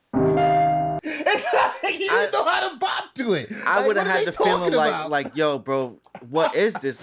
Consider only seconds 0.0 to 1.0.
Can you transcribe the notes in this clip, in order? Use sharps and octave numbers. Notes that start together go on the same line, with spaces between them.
C2 C3 D#3
F5